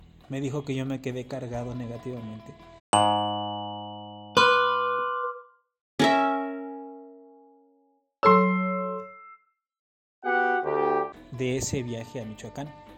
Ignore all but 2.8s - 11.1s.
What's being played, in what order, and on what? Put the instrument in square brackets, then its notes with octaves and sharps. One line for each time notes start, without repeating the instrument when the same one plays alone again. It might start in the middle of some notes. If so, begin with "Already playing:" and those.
[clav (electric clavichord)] G#2 [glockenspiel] F#7
[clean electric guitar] B4 [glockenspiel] C6 D6 F6
[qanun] C#4 A#4 E5
[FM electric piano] F#3 A4 C#5 [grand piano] C6 E6
[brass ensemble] B3 F#4 G4 F#5
D2 G4